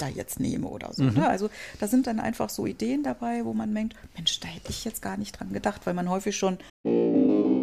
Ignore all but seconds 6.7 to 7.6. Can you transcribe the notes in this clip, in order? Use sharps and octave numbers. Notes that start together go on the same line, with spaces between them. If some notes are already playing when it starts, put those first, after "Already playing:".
A#1
G#1
G#2
C2